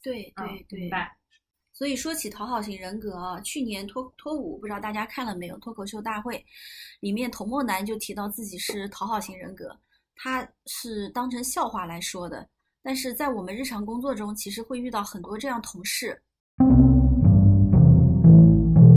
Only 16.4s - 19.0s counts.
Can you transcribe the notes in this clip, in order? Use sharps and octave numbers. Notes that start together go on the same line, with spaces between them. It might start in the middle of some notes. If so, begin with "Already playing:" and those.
C4
C2 C3 B3
A1 G2
E1 E2 C3 F#3
A1 A2 E3
B2 E3